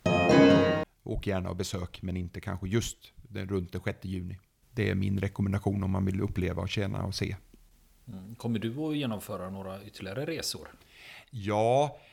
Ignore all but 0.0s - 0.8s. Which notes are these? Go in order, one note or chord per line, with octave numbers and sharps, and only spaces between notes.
F2 D#5
D#3 C#4 B4 C5
A#4